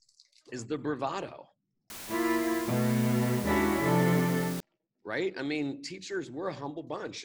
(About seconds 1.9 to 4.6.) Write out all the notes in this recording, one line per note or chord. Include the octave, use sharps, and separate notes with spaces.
A#3 E4 F4
B2 A3
D#2 G#3 C#4 D4 E4 F#4
C3 F3 D4 A4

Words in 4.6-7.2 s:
right? I mean, teachers, we're a humble bunch.